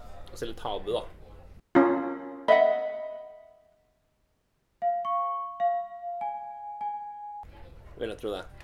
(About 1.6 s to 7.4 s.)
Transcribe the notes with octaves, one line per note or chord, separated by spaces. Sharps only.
C#4 F4 A#4
D#5 E5 F#5 B5
F5
C#6
F5
G#5
G#5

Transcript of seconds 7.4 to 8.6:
Vil jeg tro det.